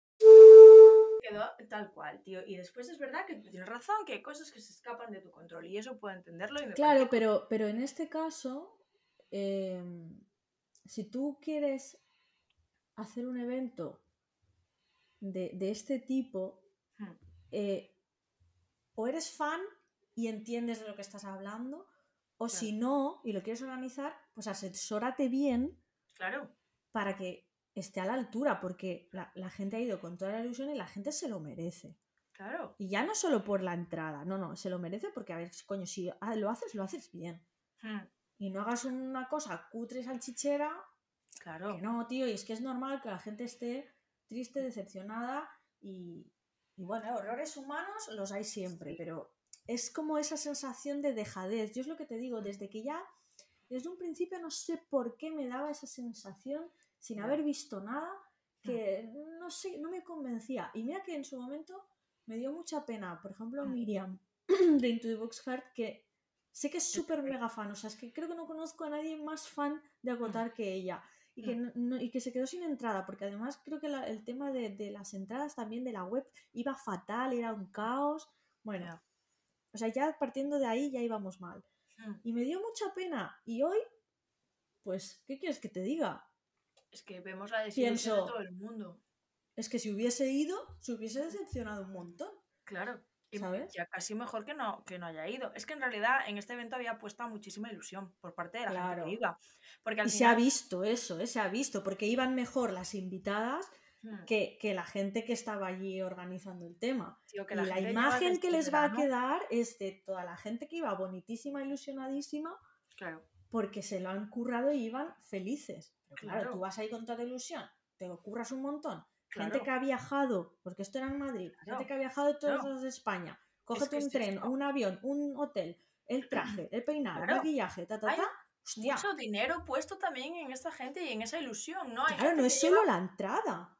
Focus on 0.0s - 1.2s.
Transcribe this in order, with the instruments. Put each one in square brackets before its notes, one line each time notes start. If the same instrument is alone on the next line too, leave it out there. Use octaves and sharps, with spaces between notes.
[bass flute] A4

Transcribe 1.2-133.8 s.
quedó tal cual, tío. Y después es verdad que tienes razón, que hay cosas que se escapan de tu control y eso puedo entenderlo. Y me Claro, parece- pero, pero en este caso, eh, si tú quieres hacer un evento de, de este tipo, Hmm, eh, o eres fan y entiendes de lo que estás hablando, o Claro. si no, y lo quieres organizar, pues asesórate bien Claro, para que esté a la altura, porque la, la gente ha ido con toda la ilusión y la gente se lo merece. Claro. Y ya no solo por la entrada, no, no, se lo merece porque, a ver, coño, si lo haces, lo haces bien. Hmm, Y no hagas una cosa cutre salchichera, Claro. que no, tío, y es que es normal que la gente esté triste, decepcionada y, y bueno, errores humanos los hay siempre, pero es como esa sensación de dejadez. Yo es lo que te digo, desde que ya, desde un principio no sé por qué me daba esa sensación sin haber visto nada, que no sé, no me convencía. Y mira que en su momento me dio mucha pena, por ejemplo. Miriam de Into the Box Heart, que sé que es súper mega fan, o sea, es que creo que no conozco a nadie más fan de Acotar que ella. Y que, no- y que se quedó sin entrada, porque además creo que la- el tema de, de las entradas también de la web iba fatal, era un caos. Bueno. O sea, ya partiendo de ahí ya íbamos mal. Hmm. Y me dio mucha pena. Y hoy, pues, ¿qué quieres que te diga? Es que vemos la desilusión de todo el mundo. Es que si hubiese ido, se hubiese decepcionado un montón. Claro. Y ¿Sabes? ya casi mejor que no, que no haya ido. Es que en realidad en este evento había puesta muchísima ilusión por parte de la gente que iba. Porque al Y se ha visto eso, ¿eh? se ha visto, porque iban mejor las invitadas Hmm, que, que la gente que estaba allí organizando el tema. tío, que y la, imagen que les va a quedar es de toda la gente que iba bonitísima, ilusionadísima, Claro. porque se lo han currado y iban felices. Pero claro, Claro. tú vas ahí con toda ilusión, te curras un montón. Gente Claro. que ha viajado, porque esto era en Madrid, gente que ha viajado de todos lados de España. Cógete que un es tren, un avión, un hotel, el traje, el peinado, el maquillaje, ta, ta, Hay ta. Hostia, Mucho dinero puesto también en esta gente y en esa ilusión, ¿no? Hay claro, no es solo lleva- la entrada.